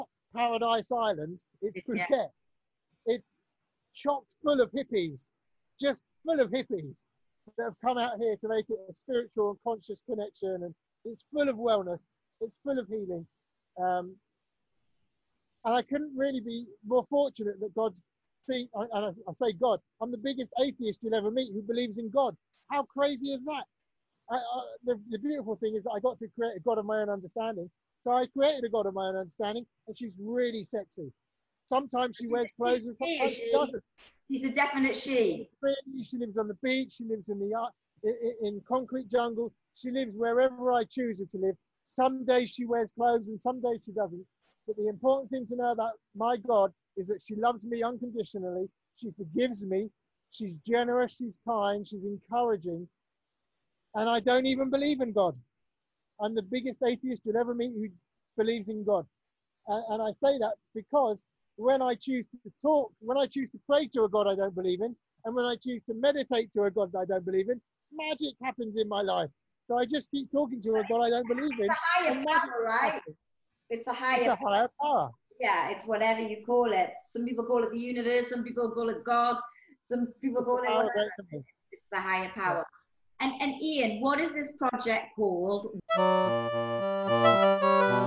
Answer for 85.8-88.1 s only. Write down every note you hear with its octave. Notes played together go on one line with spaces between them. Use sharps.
E5
F#3 D5
A#2
A#2
G3
A#2 D5
E5
G3
D5
G3 C#5
B4
B2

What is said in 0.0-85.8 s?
Paradise Island, it's Phuket. Yeah. It's chock full of hippies, just full of hippies that have come out here to make it a spiritual and conscious connection. And it's full of wellness, it's full of healing. Um, and I couldn't really be more fortunate that God's seen, and I, I say God, I'm the biggest atheist you'll ever meet who believes in God. How crazy is that? I, I, the, the beautiful thing is that I got to create a God of my own understanding. So I created a God of my own understanding, and she's really sexy. Sometimes she wears clothes and sometimes she doesn't. She's a definite she. She lives on the beach. She lives in the uh, in, in concrete jungle. She lives wherever I choose her to live. Some days she wears clothes and some days she doesn't. But the important thing to know about my God is that she loves me unconditionally. She forgives me. She's generous. She's kind. She's encouraging. And I don't even believe in God. I'm the biggest atheist you'll ever meet who believes in God. And, and I say that because when I choose to talk, when I choose to pray to a God I don't believe in, and when I choose to meditate to a God I don't believe in, magic happens in my life. So I just keep talking to a God I don't believe in. It's a higher power, right? Happens. It's a higher, it's a higher power. Yeah, it's whatever you call it. Some people call it the universe, some people call it God, some people call it whatever. It's the higher power. And, and Ian, what is this project called?